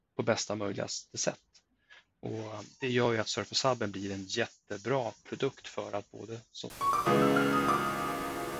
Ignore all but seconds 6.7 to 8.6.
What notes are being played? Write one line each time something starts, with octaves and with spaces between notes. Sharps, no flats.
C#6
D6
C#2 C#3 E3 G#3 B3 D#6
E6
F6
D#6
D6